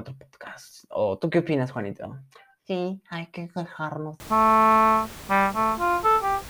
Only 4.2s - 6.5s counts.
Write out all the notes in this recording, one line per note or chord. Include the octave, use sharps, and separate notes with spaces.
A3
G3
A3
F4
A4
G4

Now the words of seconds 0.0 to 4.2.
otro podcast. ¿O tú qué opinas, Juanito? Sí, hay que dejarnos